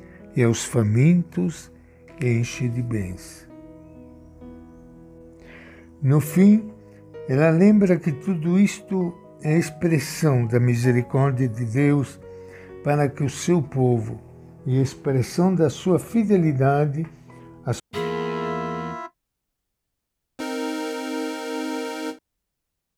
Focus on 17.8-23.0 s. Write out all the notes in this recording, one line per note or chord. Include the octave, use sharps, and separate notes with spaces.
E2 G2 A#3 E4 F4 G#4 E5
C4 D#4 A#4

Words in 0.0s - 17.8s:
e aos famintos enche de bens. No fim, ela lembra que tudo isto é expressão da misericórdia de Deus para que o seu povo e expressão da sua fidelidade às